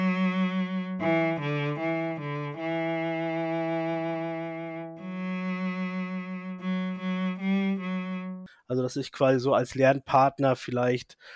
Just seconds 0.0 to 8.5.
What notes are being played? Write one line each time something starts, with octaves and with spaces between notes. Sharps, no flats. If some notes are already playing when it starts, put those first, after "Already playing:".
Already playing: F#3
E3
D3
E3
D3
E3
F#3
F#3
F#3
G3
F#3